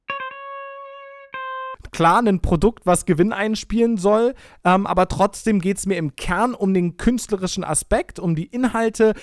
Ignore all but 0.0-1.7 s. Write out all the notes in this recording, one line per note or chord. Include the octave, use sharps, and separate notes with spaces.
C#5
C5
C#5
C5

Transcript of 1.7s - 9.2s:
klar ein Produkt, was Gewinn einspielen soll, ähm, aber trotzdem geht es mir im Kern um den künstlerischen Aspekt, um die Inhalte.